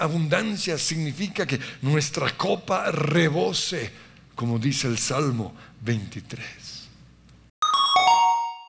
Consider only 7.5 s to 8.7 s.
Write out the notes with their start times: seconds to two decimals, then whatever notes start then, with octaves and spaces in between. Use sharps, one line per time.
7.62 D#6
7.74 C#6
7.85 C#6
7.96 F#5
8.07 A#5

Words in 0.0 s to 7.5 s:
Abundancia significa que nuestra copa rebose, como dice el Salmo 23.